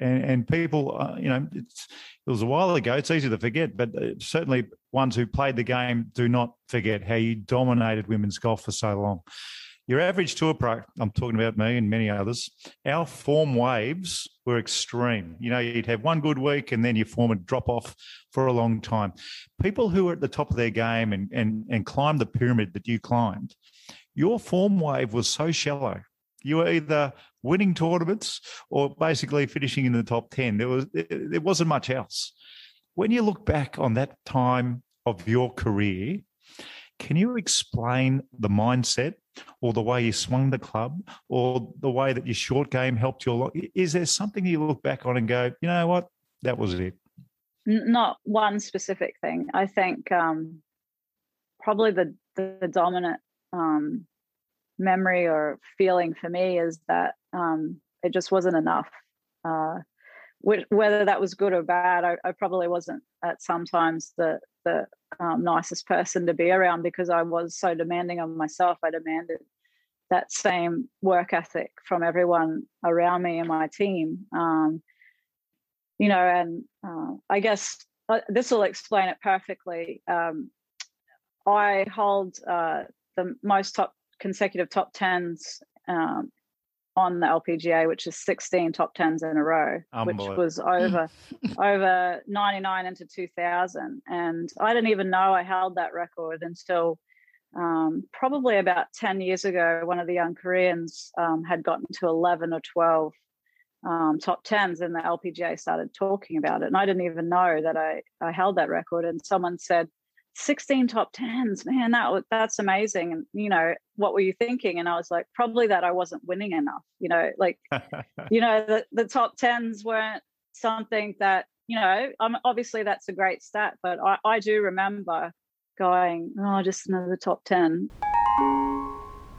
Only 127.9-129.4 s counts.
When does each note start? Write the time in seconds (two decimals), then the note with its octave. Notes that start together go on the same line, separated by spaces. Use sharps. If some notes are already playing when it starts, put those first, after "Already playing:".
128.02 G#5
128.14 A#5
128.26 C6
128.38 C#4 G#4 C#6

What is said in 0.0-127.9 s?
and, and people, uh, you know, it was a while ago. It's easy to forget, but certainly ones who played the game do not forget how you dominated women's golf for so long. Your average tour pro, I'm talking about me and many others, our form waves were extreme. You know, you'd have one good week and then your form would drop off for a long time. People who are at the top of their game and, and, and climbed the pyramid that you climbed, your form wave was so shallow. You were either winning tournaments or basically finishing in the top 10. There was there wasn't much else. When you look back on that time of your career, can you explain the mindset or the way you swung the club or the way that your short game helped you? Is there something you look back on and go, you know what, that was it? Not one specific thing. I think um, probably the, the dominant um, memory or feeling for me is that um, it just wasn't enough. Uh, whether that was good or bad, I, I probably wasn't at sometimes the the um, nicest person to be around because I was so demanding of myself. I demanded that same work ethic from everyone around me and my team. Um, you know, and uh, I guess uh, this will explain it perfectly. Um, I hold uh, the most top consecutive top tens um, on the LPGA, which is 16 top tens in a row, which was over over 99 into 2000. And I didn't even know I held that record until um, probably about 10 years ago. One of the young Koreans um, had gotten to 11 or 12 um, top tens, and the LPGA started talking about it. And I didn't even know that I, I held that record. And someone said, 16 top tens, man, that that's amazing. And you know, what were you thinking? And I was like, probably that I wasn't winning enough. You know, like, you know, the the top tens weren't something that you know. I'm obviously that's a great stat, but I I do remember going, oh, just another top ten.